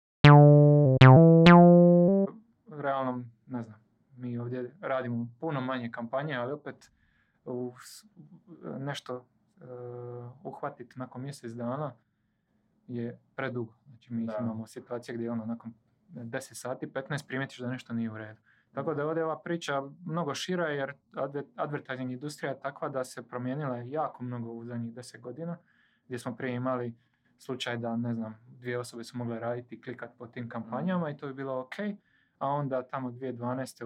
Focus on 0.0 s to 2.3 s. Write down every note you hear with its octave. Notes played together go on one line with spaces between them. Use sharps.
D3
C3
C3
E3
F3
G3